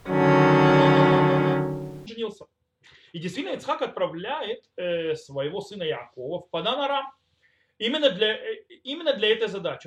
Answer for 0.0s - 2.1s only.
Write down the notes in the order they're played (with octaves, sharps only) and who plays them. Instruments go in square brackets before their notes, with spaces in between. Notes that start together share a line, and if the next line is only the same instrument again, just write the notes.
[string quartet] D3 D#3 F#3 C#4